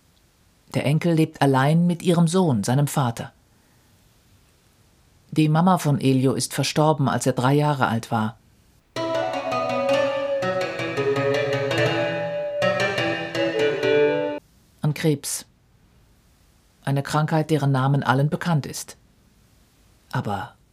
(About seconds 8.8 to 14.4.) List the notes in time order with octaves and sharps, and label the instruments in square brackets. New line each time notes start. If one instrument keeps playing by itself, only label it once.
[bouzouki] E4 [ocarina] E5
[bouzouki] D4
[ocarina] F#5
[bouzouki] C#4
[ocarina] E5
[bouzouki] B3
[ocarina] D5
[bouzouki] B3 [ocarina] C#5
[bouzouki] C#4
D4
F#3
E3
E3
C#3
[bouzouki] C#3 [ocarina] C#5
[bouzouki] D3
C#3
E3
D3
[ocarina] E5
[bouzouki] E3 [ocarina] D5
[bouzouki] F#3
G3
E3
[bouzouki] E3 [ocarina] C#5
[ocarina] A4
[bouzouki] D3
[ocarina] G4
[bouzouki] D3
[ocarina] A4
B4